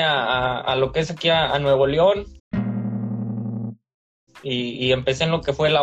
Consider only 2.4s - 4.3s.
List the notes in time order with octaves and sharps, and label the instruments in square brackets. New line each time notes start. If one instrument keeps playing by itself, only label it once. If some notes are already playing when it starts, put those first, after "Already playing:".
[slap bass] A#2 G3 G#3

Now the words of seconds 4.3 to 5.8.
y, y, empecé en lo que fue la